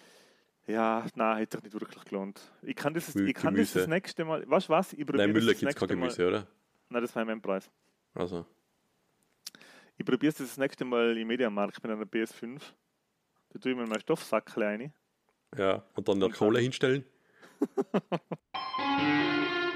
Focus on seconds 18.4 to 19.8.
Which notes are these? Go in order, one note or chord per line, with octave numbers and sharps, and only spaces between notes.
C6
C#4
D3
F4
F4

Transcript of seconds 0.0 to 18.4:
Ja, nein, hätte sich nicht wirklich gelohnt. Ich kann das, Gemü- ich kann das, Gemüse. das nächste Mal. Weißt du was? Ich probiere Nein, Müller das, gibt es kein nächste Mal. Gemüse, oder? Nein, das war mein Preis. Also, Ich probiere es das nächste Mal im Mediamarkt mit einer PS5. Da tue ich mir mein Stoffsackel rein. ja. Und dann Cola dann- hinstellen?